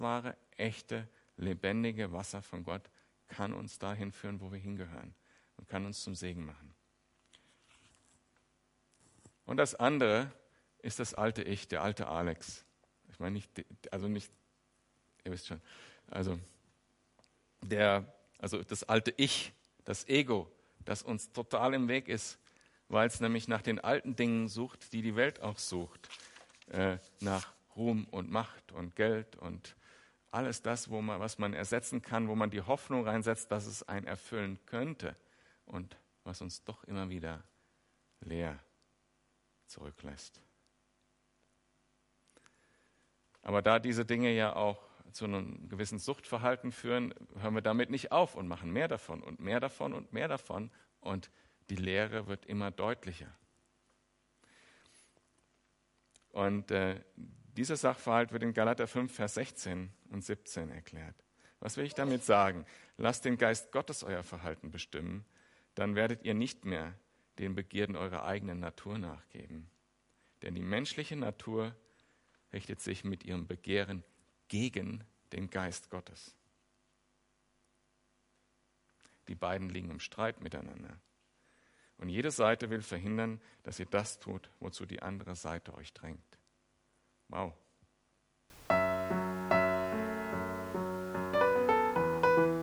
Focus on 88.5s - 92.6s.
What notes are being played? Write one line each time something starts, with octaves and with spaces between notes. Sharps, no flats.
F#2 E5
F#3
F#2 E5
A3
F#2
F#3
F#2
D5
B4
B3
A4
E2 B4
B4
E3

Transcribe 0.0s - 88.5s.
wahre, echte, lebendige Wasser von Gott kann uns dahin führen, wo wir hingehören und kann uns zum Segen machen. Und das andere ist das alte Ich, der alte Alex. Ich meine nicht, also nicht, ihr wisst schon, also der, also das alte Ich, das Ego, das uns total im Weg ist, weil es nämlich nach den alten Dingen sucht, die die Welt auch sucht, äh, nach Ruhm und Macht und Geld und alles das, man, was man ersetzen kann, wo man die Hoffnung reinsetzt, dass es einen erfüllen könnte und was uns doch immer wieder leer zurücklässt. Aber da diese Dinge ja auch zu einem gewissen Suchtverhalten führen, hören wir damit nicht auf und machen mehr davon und mehr davon und mehr davon und die Lehre wird immer deutlicher. Und äh, dieser Sachverhalt wird in Galater 5, Vers 16 und 17 erklärt. Was will ich damit sagen? Lasst den Geist Gottes euer Verhalten bestimmen, dann werdet ihr nicht mehr den Begierden eurer eigenen Natur nachgeben. Denn die menschliche Natur richtet sich mit ihrem Begehren gegen den Geist Gottes. Die beiden liegen im Streit miteinander. Und jede Seite will verhindern, dass ihr das tut, wozu die andere Seite euch drängt. Wow.